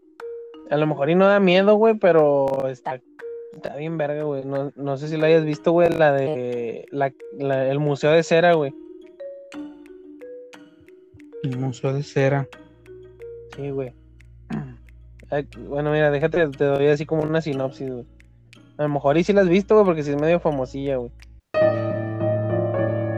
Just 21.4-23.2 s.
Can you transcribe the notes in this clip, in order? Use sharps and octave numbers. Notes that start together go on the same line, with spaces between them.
D#5
A2 D5
A2
A2 D#5
F3 D5
C#5
A2 D5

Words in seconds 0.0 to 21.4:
A lo mejor y no da miedo, güey, pero está, está bien verga, güey. No, no sé si la hayas visto, güey, la de la, la- el Museo de Cera, güey. El museo de cera. Sí, güey. Bueno, mira, déjate, te doy así como una sinopsis, güey. A lo mejor y sí la has visto, güey, porque sí es medio famosilla, güey.